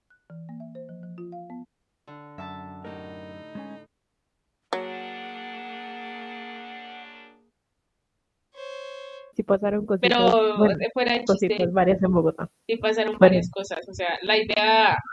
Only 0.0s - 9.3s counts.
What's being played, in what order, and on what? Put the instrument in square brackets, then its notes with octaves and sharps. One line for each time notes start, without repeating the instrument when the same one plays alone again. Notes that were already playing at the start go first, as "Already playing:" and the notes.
[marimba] F#6
E3
A#3
E5
C5
F3
F3
F4
F5
B3
[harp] D3
[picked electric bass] F#2 [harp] E5 A5
[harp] A2 G4 [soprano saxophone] D#4 [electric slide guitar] A#4
[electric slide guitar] G#3 C#4 G#5
[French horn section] F#2 D4 [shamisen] F#3 [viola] A#3 G#4 [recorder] F#5
[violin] C5 C#5